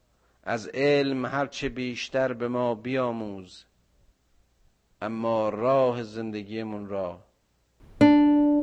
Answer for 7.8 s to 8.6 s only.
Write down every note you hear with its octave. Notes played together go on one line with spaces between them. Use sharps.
D4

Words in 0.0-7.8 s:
از علم هرچه بیشتر به ما بیاموز. اما راه زندگیمون را